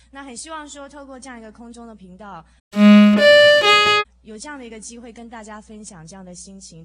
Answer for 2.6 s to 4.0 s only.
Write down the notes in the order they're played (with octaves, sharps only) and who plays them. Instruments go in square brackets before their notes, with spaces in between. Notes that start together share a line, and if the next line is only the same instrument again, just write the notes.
[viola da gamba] G#3
D5
G#4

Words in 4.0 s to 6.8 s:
有这样的一个机会跟大家分享这样的心情。